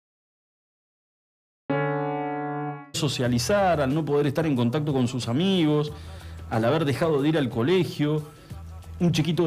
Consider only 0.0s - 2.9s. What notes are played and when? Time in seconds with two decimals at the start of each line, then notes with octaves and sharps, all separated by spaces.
1.70 D3 C#4